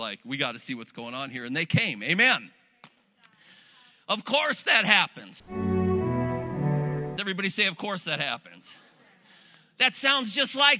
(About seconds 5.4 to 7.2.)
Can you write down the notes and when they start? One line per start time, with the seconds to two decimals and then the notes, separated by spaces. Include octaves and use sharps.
5.49 F#2 F#3 A3 F#4
5.99 E2 B2 B3 E4
6.48 D3 F#3 B3